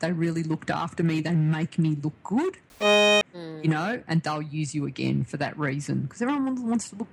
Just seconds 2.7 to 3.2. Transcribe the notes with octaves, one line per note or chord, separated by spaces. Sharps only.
G#3 D#5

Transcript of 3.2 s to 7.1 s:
You know, and they'll use you again for that reason because everyone wants to look